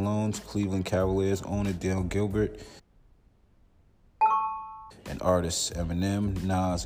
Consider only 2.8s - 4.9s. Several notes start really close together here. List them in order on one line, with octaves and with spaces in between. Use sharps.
A5 E6 C#6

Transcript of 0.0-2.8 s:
Loans, Cleveland Cavaliers owner Dale Gilbert,